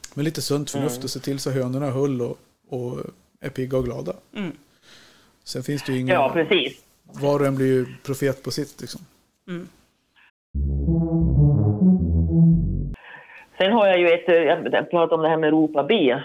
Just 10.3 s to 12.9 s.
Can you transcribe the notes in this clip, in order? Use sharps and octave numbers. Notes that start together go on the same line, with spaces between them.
C#2
E3
C2
D3
G#2
F#3
E2
E3
F#1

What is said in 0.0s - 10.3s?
med lite sunt förnuft och se till så hönorna hull och, och är pigga och glada. Mm. Sen finns det ju ingen... Ja, precis. Var och en blir ju profet på sitt liksom. Mm.